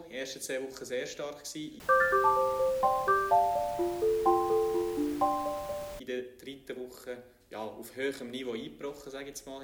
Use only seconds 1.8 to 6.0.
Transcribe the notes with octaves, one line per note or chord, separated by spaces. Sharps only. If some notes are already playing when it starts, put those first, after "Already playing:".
C5 D6 G6
F6 A6
G4 D6 G6
A5 D6
C5
C5
D5 G5 C6
G4 D6 G6
D5 F5 A5
D5
F4
A4
F4 G5 C6
A4
F4
D4
D5 G5 C6
D5
D5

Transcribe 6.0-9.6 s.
In der dritten Woche ja, auf höherem Niveau eingebrochen, sage ich jetzt mal.